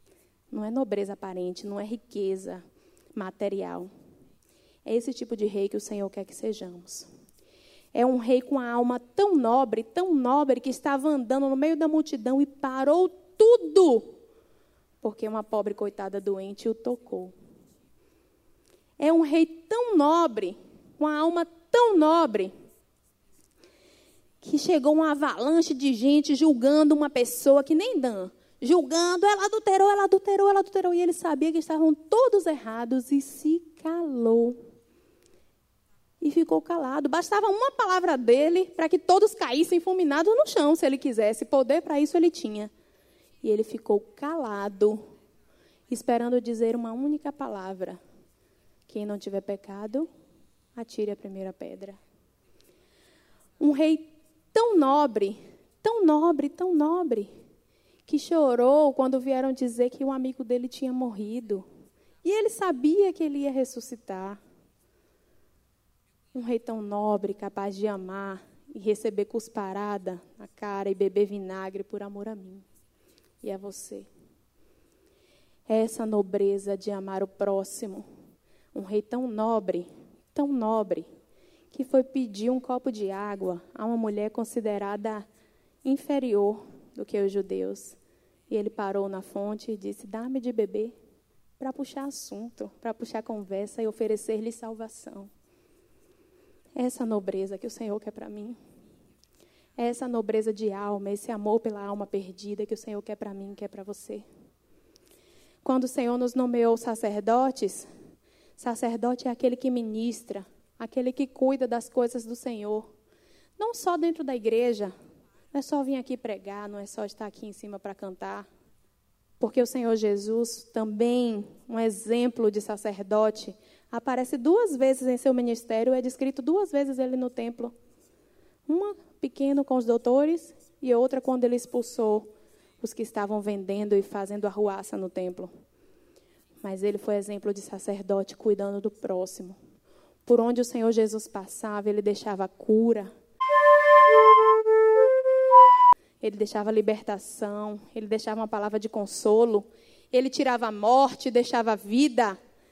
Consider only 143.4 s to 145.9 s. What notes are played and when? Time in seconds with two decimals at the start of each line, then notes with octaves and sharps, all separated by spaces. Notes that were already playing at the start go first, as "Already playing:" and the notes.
Already playing: C6
143.50 D5
143.78 C6
144.08 A4
144.36 A4
144.64 A4
144.95 C5
145.23 C5
145.51 B5